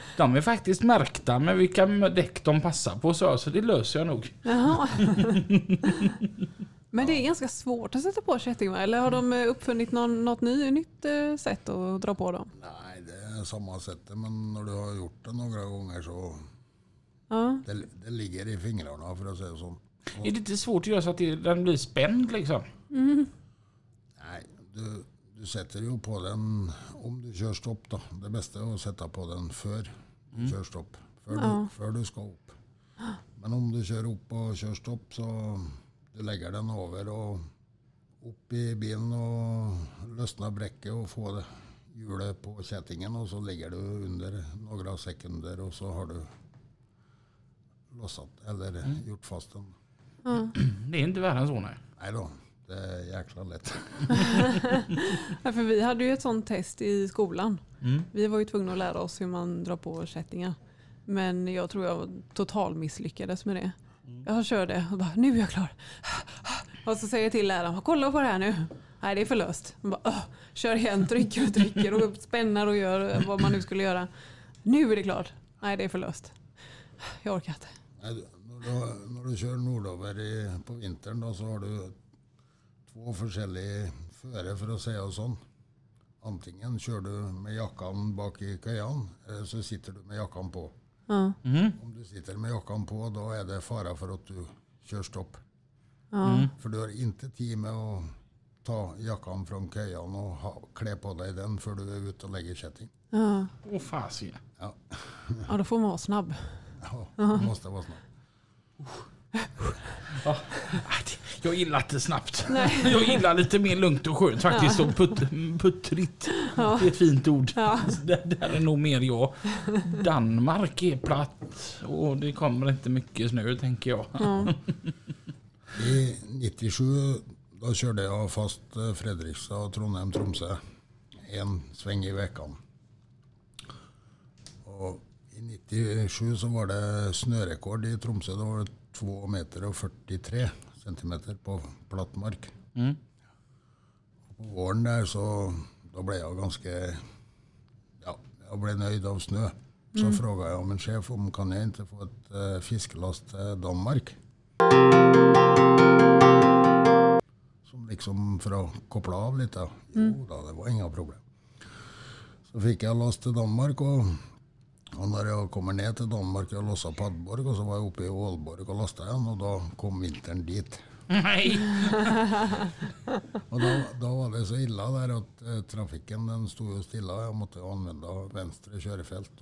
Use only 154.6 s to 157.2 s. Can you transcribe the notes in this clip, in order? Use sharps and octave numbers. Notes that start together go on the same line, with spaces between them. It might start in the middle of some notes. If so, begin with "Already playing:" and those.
Already playing: F3 A#3 F4 G4
C3
F3
A#3
C3 G4
C3
F3 A#4
A#3
C3 G4
C3
F3
A#3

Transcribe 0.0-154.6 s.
De är faktiskt märkta med vilka däck de passar på så, så det löser jag nog. Jaha. Men det är ganska svårt att sätta på kätting va? Eller har de eh, uppfunnit någon, något ny, nytt eh, sätt att dra på dem? Nej, det är samma sätt. Men när du har gjort det några gånger så Ja. det, det ligger i fingrarna för att säga så. Är det inte svårt att göra så att det- den blir spänd liksom? Nej, du, du sätter ju på den om du kör stopp då. Det bästa är att sätta på den för du kör stopp. För, du, för du ska upp. Men om du kör upp och kör stopp så du lägger den över och upp i bilen och lösna bräcket och få det hjulet på kättingen och så ligger du under några sekunder och så har du lossat eller gjort fast den. Det är inte värre än så nej. Nej då, det är jäkla lätt. Ja, för vi hade ju ett sånt test i skolan. Vi var ju tvungna att lära oss hur man drar på kättingar. Men jag tror jag total misslyckades med det. Jag körde och bara, nu är jag klar. Och så säger jag till läraren, kolla på det här nu. Nej det är för löst. Man bara, "Åh." kör igen, trycker och trycker och spänner och gör vad man nu skulle göra. Nu är det klart. Nej det är för löst. Jag orkar inte. När du, när du kör nordover i, på vintern då, så har du två olika före för att säga så. Antingen kör du med jackan bak i köjan eller så sitter du med jackan på. Ja. Om du sitter med jackan på då är det fara för att du kör stopp. Ja. För du har inte tid med att ta jackan från köjan och ha, klä på dig den för du är ute och lägger kätting. Ja. Åh fasiken. Ja, ja, då får man vara snabb. Ja måste vara snabb. Ja. Nej, det- Jag gillar inte snabbt. Jag gillar lite mer lugnt och skönt faktiskt. Och putt, puttrigt. Det är ett fint ord. Ja. Det där är nog mer jag. Danmark är platt och det kommer inte mycket snö tänker jag. Ja. I 97 då körde jag fast eh, Fredrikstad, Trondheim, Tromsö en sväng i veckan. Och I 97 så var det snörekord i Tromsö. Då var det 2 meter och 43 centimeter på platt mark. Mm. På våren där så då blev jag ganska... Ja, jag blev nöjd av snö. Så frågade jag min chef om kan jag inte få ett uh, fiskelast till Danmark.